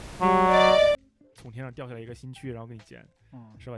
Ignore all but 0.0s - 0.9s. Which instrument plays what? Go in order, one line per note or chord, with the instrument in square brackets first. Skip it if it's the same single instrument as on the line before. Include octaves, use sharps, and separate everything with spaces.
[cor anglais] F#3 [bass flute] G3
[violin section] D5 [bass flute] D#5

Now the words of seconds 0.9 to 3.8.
从天上掉下来一个新区，然后给你建，嗯，是吧？